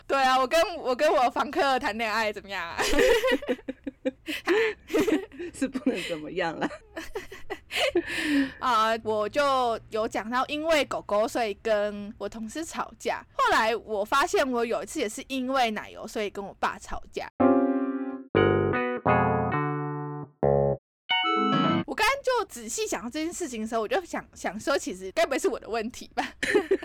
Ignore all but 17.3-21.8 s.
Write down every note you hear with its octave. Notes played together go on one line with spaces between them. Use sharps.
C4 C#4 F4 G4 C5
G1 G#3 A#4 F#5
B3 F#4 B4
F2 B2 G#3 G#4 A4
D3 F#4
C#2
F#5 A#5
E4 G#4 A4 E6
G#3 C4
D#3 F#3 B3 C#4
G#1 A2